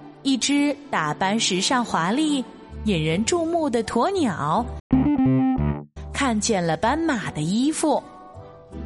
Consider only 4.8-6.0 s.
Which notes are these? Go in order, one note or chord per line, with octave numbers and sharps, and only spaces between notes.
D2 C4
D4
C4
C3
D2